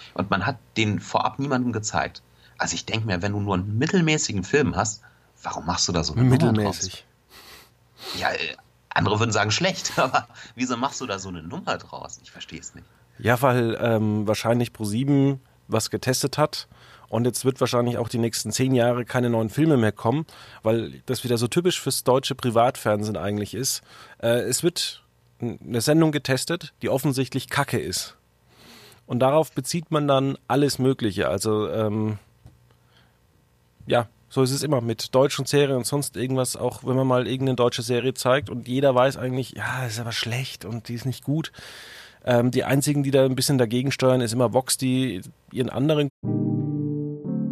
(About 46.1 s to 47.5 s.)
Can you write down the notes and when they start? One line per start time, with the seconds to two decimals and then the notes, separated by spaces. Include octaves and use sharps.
46.24 A#2 D3 G3 A#3 D#4 G4
47.24 D3 F#3 A3 C4